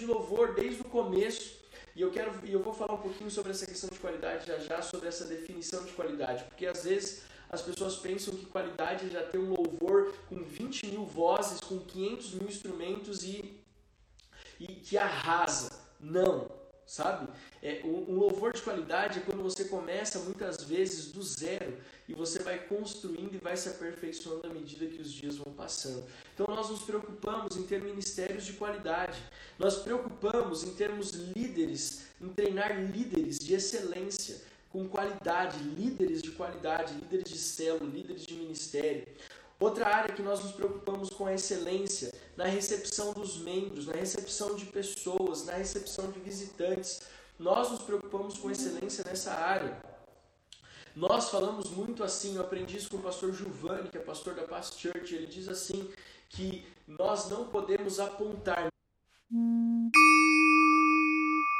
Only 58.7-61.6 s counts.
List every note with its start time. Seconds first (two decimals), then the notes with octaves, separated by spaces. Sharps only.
59.31 A#3
59.94 D#4 D6 C#7 D#7